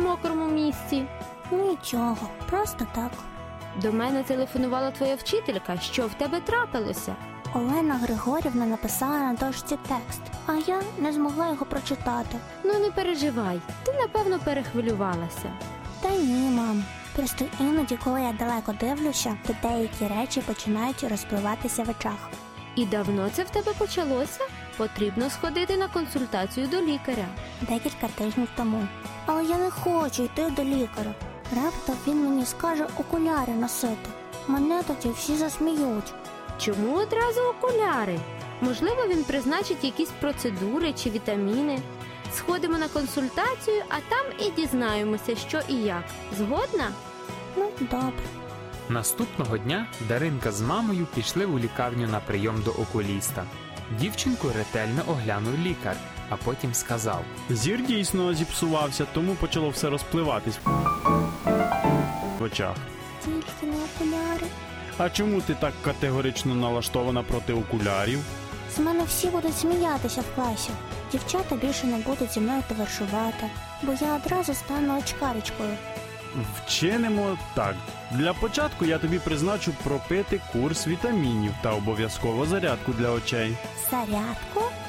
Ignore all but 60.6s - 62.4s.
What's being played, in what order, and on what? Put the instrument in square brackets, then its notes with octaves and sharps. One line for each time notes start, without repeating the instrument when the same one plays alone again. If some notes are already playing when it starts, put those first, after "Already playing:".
[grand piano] C#2 C#3 E3 [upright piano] C#6
[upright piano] D6
[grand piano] E2 E3 A3 D4 [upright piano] C#6
[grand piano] G2 F3 A3 D4 [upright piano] E5
[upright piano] F5
G5
[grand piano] F2 D3 G3 C#4 E4 [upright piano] A5
[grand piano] G3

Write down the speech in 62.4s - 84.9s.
в очах. Тільки не окуляри. А чому ти так категорично налаштована проти окулярів? З мене всі будуть сміятися в класі. Дівчата більше не будуть зі мною товаришувати, бо я одразу стану очкаречкою. Вчинимо так. Для початку я тобі призначу пропити курс вітамінів та обов'язково зарядку для очей. Зарядку?